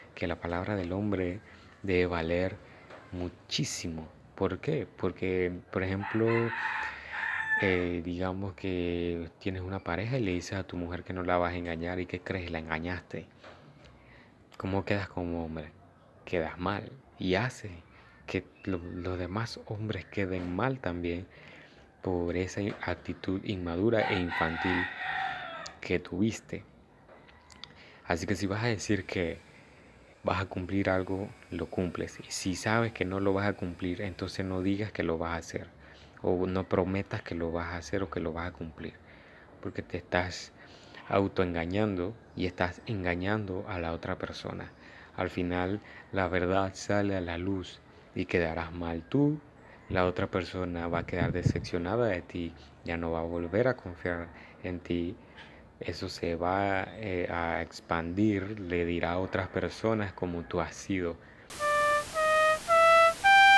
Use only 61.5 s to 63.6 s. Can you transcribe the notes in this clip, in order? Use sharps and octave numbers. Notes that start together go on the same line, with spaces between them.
D5
D#5
E5
G5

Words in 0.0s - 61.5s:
que la palabra del hombre debe valer muchísimo. ¿Por qué? Porque, por ejemplo, eh, digamos que tienes una pareja y le dices a tu mujer que no la vas a engañar y que crees la engañaste. ¿Cómo quedas como hombre? Quedas mal y hace que los demás hombres queden mal también por esa actitud inmadura e infantil que tuviste. Así que si vas a decir que vas a cumplir algo, lo cumples. Y si sabes que no lo vas a cumplir, entonces no digas que lo vas a hacer. O no prometas que lo vas a hacer o que lo vas a cumplir. Porque te estás autoengañando y estás engañando a la otra persona. Al final la verdad sale a la luz y quedarás mal tú. La otra persona va a quedar decepcionada de ti, ya no va a volver a confiar en ti eso se va eh, a expandir, le dirá a otras personas como tú has sido